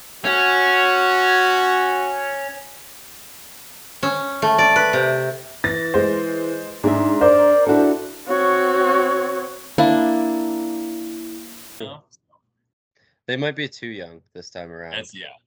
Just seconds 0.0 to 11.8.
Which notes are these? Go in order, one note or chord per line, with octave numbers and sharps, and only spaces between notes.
C#4 F#4
C#4
A3
D5
B4
C3
E3 A6 A#6
G#3 C5
G#2 D4 G#4 E5
A#4 C5 D5
D4 E4 F#4 A4
C4 F#4 C#5
A#3 D4 E4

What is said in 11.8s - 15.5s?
now. They might be too young this time around. That's yeah.